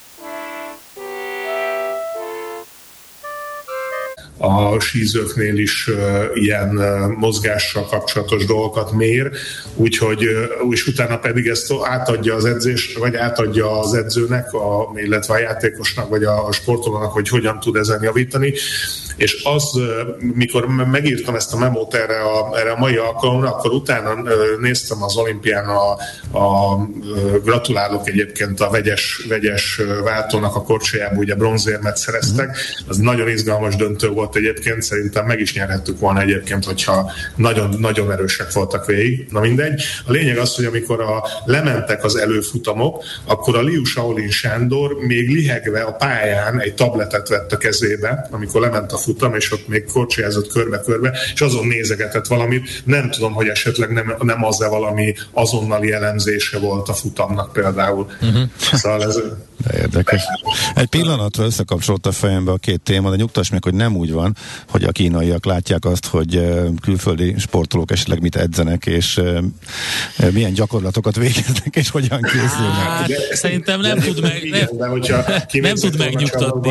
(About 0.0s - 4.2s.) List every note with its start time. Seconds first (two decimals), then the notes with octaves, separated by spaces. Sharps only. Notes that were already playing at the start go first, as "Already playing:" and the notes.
0.19 A3 D4 E4
0.98 F#3 B3 G4
1.46 E5
2.16 C#3 F4 A4
3.24 D5
3.68 C5 D6 E6 F6
3.92 D5 D#5 C6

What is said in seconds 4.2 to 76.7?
a sízőknél is ilyen mozgással kapcsolatos dolgokat mér, úgyhogy és utána pedig ezt átadja az edzés, vagy átadja az edzőnek, a, illetve a játékosnak, vagy a sportolónak, hogy hogyan tud ezen javítani. És az, mikor megírtam ezt a memót erre a, erre a mai alkalomra, akkor utána néztem az olimpián a, a gratulálok egyébként a vegyes, vegyes váltónak a korcsolyába, ugye bronzérmet szereztek. Az nagyon izgalmas döntő volt egyébként, szerintem meg is nyerhettük volna egyébként, hogyha nagyon, nagyon erősek voltak végig. Na mindegy. A lényeg az, hogy amikor a, lementek az előfutamok, akkor a Liu Shaolin Sándor még lihegve a pályán egy tabletet vett a kezébe, amikor lement a futam, és ott még korcsolyázott körbe-körbe, és azon nézegetett valamit. Nem tudom, hogy esetleg nem, nem az-e valami azonnali elemzése volt a futamnak például. Uh-huh. Szóval ez... De érdekes. Egy pillanatra összekapcsolt a fejembe a két téma, de nyugtass meg, hogy nem úgy van, hogy a kínaiak látják azt, hogy külföldi sportolók esetleg mit edzenek, és milyen gyakorlatokat végeznek, és hogyan készülnek. Hát, szerintem nem tud meg, igen, nem, de nem tud megnyugtatni.